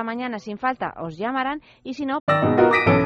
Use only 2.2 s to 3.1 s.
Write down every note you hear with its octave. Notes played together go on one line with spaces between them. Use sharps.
D#3 D5 E6 A#6
B2 G#3 D#4
B3 F4 F#4 A#4 D#5
D6 D#6 A#6 B6 D7 D#7
B1 E3 C#4 A4 D7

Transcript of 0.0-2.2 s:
mañana, sin falta, os llamarán. Y si no,